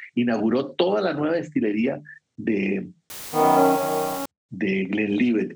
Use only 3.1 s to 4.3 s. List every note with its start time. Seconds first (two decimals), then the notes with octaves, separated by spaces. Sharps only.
3.32 F#2 D#3 B3
3.54 C#4
3.75 F#2 D#3 C#4